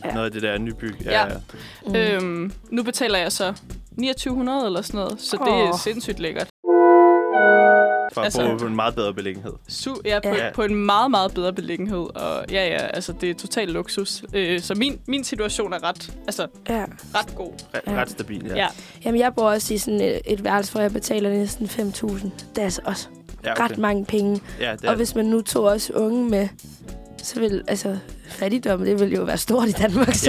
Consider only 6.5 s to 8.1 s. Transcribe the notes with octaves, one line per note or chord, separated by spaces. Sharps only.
F4 A4 B4
G#3 A#3 D#5 F#5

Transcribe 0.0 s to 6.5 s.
ja. noget af det der nybyg. Ja. ja. Mm. Mm. Øhm, nu betaler jeg så 2900 eller sådan noget, så det er sindssygt lækkert.